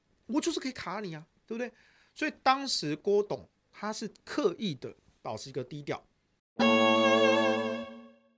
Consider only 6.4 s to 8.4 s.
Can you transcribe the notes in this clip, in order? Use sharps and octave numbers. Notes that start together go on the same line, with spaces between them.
A2 A#3 C#5